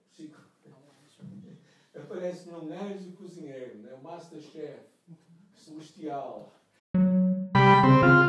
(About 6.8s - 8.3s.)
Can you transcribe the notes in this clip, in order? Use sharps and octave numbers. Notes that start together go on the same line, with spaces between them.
F#3
C3 G3 B5
C#3 C4
C#3 F4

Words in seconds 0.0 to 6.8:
Chico. Aparece num anjo cozinheiro, né? o Masterchef celestial.